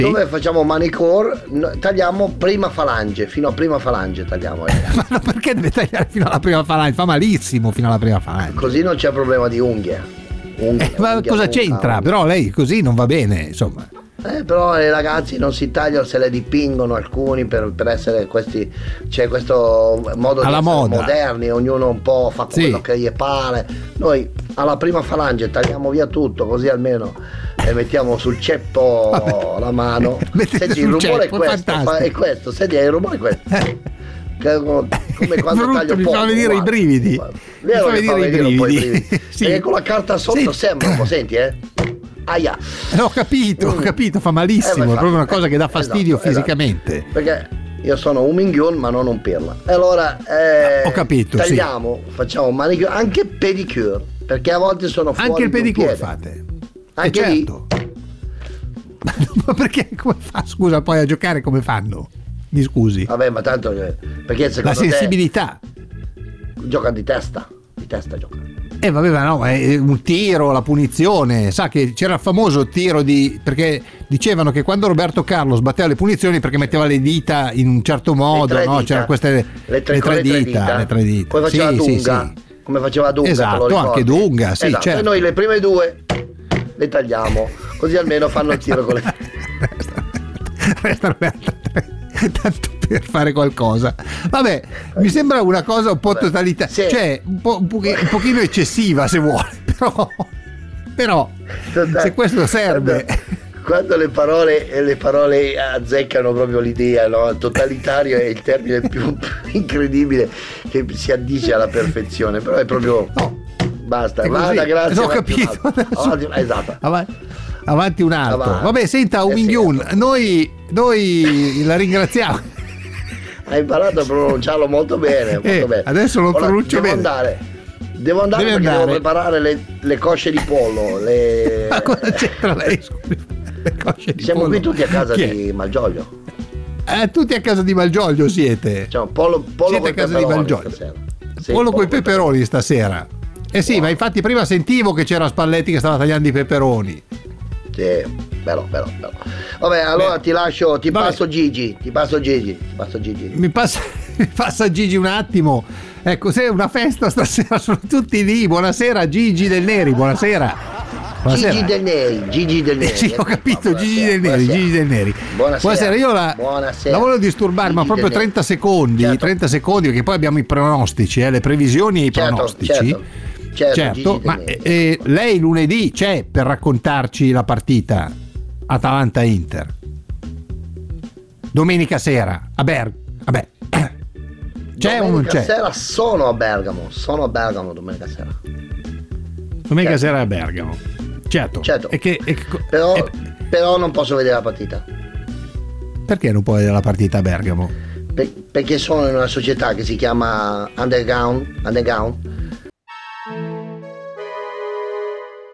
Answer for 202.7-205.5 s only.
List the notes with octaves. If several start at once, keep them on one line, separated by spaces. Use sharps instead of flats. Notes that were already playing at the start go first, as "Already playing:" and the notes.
A5 A#5 C#6 E6 G6 G#6
E3 A3
C#5
G#4 B4 D5 D#5 B5 C6